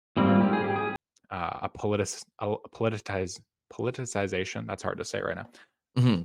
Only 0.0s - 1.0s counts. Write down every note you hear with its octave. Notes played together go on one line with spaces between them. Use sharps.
G#2 G3 A#3 C4
F4
G4
G#4
G4
G#4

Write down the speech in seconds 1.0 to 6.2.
uh, a, politic, a politicize, politicization, that's hard to say right now, mm-hmm.